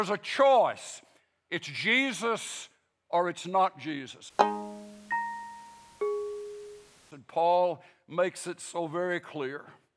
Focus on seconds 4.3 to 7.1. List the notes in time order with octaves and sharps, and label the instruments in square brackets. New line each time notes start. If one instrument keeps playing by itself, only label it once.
[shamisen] G#3 D#4
[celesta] A#5 A#6
G#4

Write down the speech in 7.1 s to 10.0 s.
And Paul makes it so very clear.